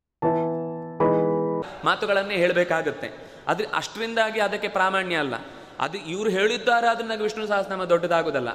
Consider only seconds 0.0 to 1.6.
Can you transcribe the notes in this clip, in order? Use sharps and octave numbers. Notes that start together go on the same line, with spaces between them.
E3 B3 E4 A5
E3 G#3 B3 D#4 B5